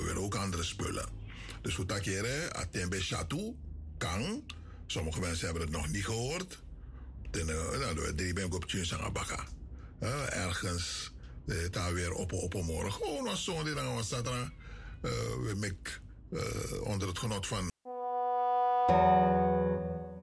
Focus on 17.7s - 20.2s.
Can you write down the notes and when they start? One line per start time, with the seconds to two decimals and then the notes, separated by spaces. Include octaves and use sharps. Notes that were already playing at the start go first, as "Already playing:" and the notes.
17.87 B3
18.88 E2 F#3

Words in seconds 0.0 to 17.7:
willen ook andere spullen. Dus we takeren, atembe chatu, kan. Sommige mensen hebben het nog niet gehoord. Dan we drie ben ik op Tjunsangabaka. Uh, ergens, uh, daar weer op, op morgen. Gewoon was zo'n die dan was satra. We mek onder het genot van